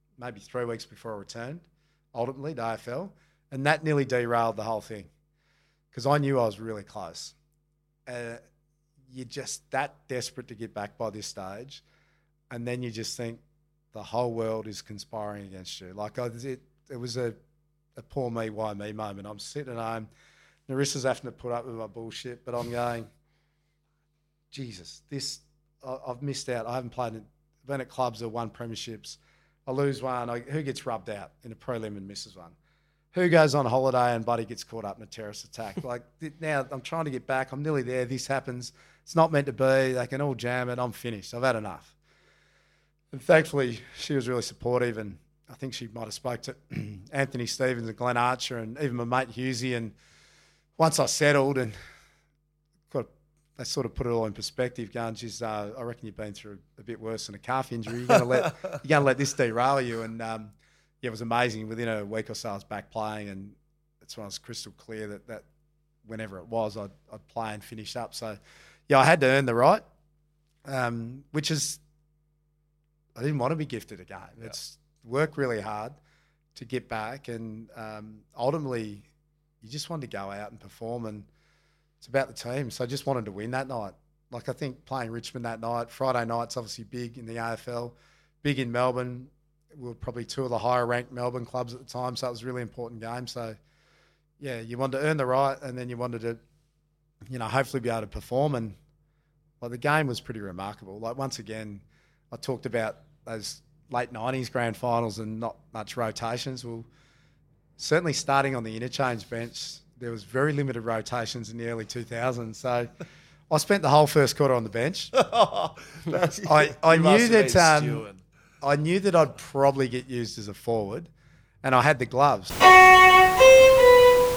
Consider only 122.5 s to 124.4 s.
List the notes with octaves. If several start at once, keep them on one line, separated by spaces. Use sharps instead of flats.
F#4
C5
B4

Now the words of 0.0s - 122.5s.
maybe three weeks before I returned, ultimately to AFL, and that nearly derailed the whole thing because I knew I was really close. Uh, you're just that desperate to get back by this stage, and then you just think the whole world is conspiring against you. Like I, it, it was a, a poor me, why me moment. I'm sitting at home, Nerissa's having to put up with my bullshit, but I'm going, Jesus, this I, I've missed out. I haven't played, in, been at clubs that won premierships. I lose one. I, who gets rubbed out in a prelim and misses one? Who goes on holiday and buddy gets caught up in a terrorist attack? Like now, I'm trying to get back. I'm nearly there. This happens. It's not meant to be. They can all jam it. I'm finished. I've had enough. And thankfully, she was really supportive, and I think she might have spoke to Anthony Stevens and Glenn Archer, and even my mate Husey. And once I settled and they sort of put it all in perspective. Going, geez, uh, I reckon you've been through a bit worse than a calf injury. You're gonna let you're gonna let this derail you. And um, yeah, it was amazing. Within a week or so, I was back playing, and that's when I was crystal clear that that whenever it was, I'd, I'd play and finish up. So yeah, I had to earn the right, um, which is I didn't want to be gifted a game. It's work really hard to get back, and um, ultimately, you just wanted to go out and perform, and it's about the team. So I just wanted to win that night. Like I think playing Richmond that night, Friday night's obviously big in the AFL, big in Melbourne. We were probably two of the higher ranked Melbourne clubs at the time, so it was a really important game. So yeah, you wanted to earn the right, and then you wanted to, you know, hopefully be able to perform. And like the game was pretty remarkable. Like once again, I talked about those late '90s grand finals and not much rotations. Well, certainly starting on the interchange bench, there was very limited rotations in the early 2000s. So I spent the whole first quarter on the bench. I, I knew that um. I knew that I'd probably get used as a forward, and I had the gloves.